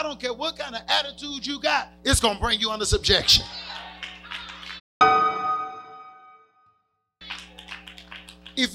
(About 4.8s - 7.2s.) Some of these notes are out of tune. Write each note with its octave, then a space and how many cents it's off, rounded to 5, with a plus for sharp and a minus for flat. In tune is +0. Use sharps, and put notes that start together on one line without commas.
F#5 +40 D#6 +0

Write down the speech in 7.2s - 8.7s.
if